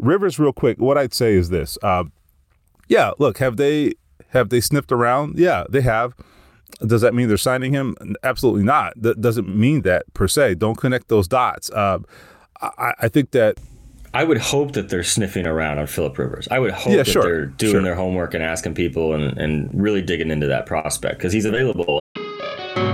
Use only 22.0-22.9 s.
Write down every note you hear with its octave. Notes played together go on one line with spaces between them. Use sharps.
G#4
C#5 D5
F#4
G#2 B2 F#3